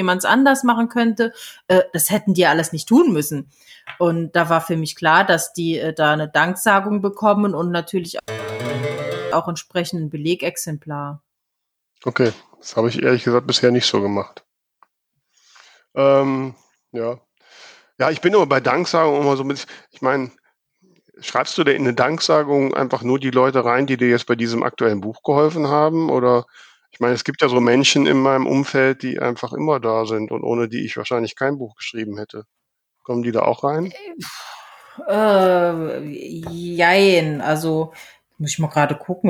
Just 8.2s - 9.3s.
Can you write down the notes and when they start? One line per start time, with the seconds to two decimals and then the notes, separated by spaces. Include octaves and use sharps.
8.28 A2
8.39 G#2
8.48 A2
8.60 B2
8.65 D3
8.69 C#3
8.83 D3
8.91 F3
8.98 D3
9.11 F3